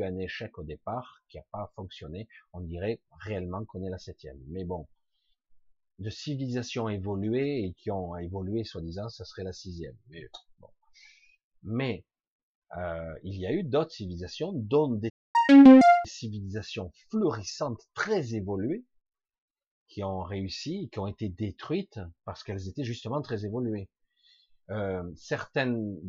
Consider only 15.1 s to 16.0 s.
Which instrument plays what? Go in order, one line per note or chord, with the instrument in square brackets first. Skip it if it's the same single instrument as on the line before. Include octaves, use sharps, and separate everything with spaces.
[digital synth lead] A#5
C#4
C4
F5